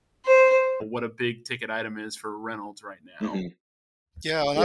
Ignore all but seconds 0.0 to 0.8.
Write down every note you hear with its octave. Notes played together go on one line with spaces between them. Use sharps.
C5